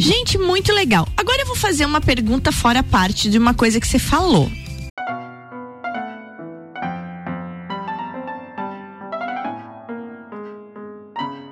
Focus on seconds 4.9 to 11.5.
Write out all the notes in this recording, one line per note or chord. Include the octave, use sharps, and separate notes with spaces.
F#5
B2 F5
B3
F5
A3 F#5
E3
F#5
F2 G5
F2
G3 B5
A5
A#5
C4
A5
G3 A5
G3
E5
F5
F#5
G5
A2 G#5
A#3
G#3
G#3
A#5
C#3 B5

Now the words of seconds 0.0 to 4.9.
Gente, muito legal. Agora eu vou fazer uma pergunta fora parte de uma coisa que você falou.